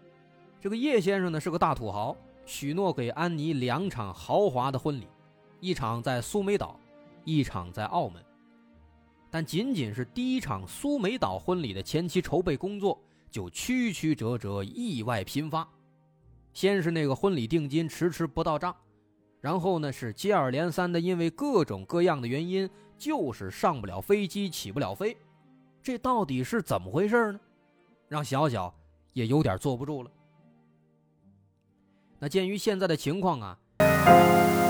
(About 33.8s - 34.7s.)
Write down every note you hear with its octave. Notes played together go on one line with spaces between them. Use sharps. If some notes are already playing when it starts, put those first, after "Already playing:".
Already playing: F2 D3 G3 D#5
G#2 F3 G#3 C4 F5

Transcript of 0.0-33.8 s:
这个叶先生呢是个大土豪，许诺给安妮两场豪华的婚礼，一场在苏梅岛。一场在澳门，但仅仅是第一场苏梅岛婚礼的前期筹备工作就曲曲折折、意外频发。先是那个婚礼定金迟迟不到账，然后呢是接二连三的因为各种各样的原因，就是上不了飞机、起不了飞。这到底是怎么回事呢？让小小也有点坐不住了。那鉴于现在的情况啊，